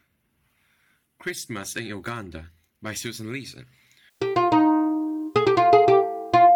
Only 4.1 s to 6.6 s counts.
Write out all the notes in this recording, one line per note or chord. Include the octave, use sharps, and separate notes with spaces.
G4
F4
D#4
G#4
G4
F4
G#4
G4
F4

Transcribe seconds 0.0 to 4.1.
Christmas in Uganda by Susan Leeson.